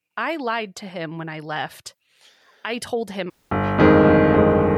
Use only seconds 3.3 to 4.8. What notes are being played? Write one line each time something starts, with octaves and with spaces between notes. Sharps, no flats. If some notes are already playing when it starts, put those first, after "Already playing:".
G1
F2 D#3 G#3
G1
F2 D#3 G#3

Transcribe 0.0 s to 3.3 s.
I lied to him when I left. I told him